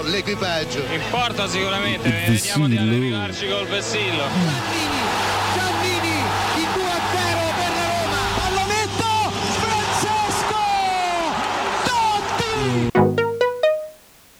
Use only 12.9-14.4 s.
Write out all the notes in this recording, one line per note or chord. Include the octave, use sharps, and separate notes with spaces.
G#2 D#3 G#3 B3 F#4
A#4
B4
D#5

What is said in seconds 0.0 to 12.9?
L'equipaggio. In porto sicuramente, vediamo di arrivarci col vessillo. Giannini, il 2 a 0 per la Roma. Pallonetto, Francesco Totti.